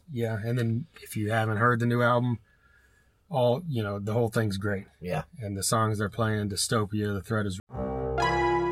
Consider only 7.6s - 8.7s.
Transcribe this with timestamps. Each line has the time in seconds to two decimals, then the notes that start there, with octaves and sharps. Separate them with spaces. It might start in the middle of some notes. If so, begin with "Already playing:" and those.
7.70 C2 C3
8.18 E3 F4 G#5 B5